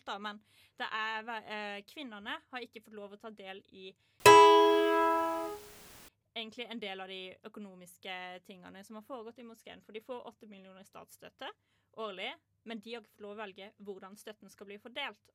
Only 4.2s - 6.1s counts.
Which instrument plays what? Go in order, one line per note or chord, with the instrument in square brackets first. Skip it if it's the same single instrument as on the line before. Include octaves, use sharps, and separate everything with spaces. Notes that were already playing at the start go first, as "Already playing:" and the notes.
[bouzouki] E4 [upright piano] G#4